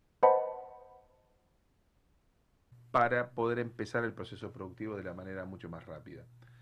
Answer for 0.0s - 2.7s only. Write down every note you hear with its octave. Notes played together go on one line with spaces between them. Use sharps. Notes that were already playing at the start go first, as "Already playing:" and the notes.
B4 C5 D#5 F#5 A5 B5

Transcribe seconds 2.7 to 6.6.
para poder empezar el proceso productivo de la manera mucho más rápida,